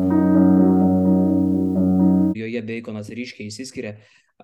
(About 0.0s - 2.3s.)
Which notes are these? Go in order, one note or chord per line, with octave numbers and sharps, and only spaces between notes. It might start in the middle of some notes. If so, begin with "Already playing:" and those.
Already playing: F#2
D#4
F#2
F#3
F#2
D#4
F#2
F#3
F#2
D#4